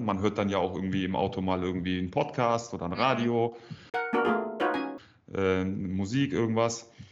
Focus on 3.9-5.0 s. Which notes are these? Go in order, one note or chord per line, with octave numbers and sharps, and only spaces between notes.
A#4 F#5
A#3 B3 D4 F#4 A#4
A3 A#3 F4 G#4
D#4 F4 F#4 B4 C#5
C#4 G#5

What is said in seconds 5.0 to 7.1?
äh, Musik, irgendwas.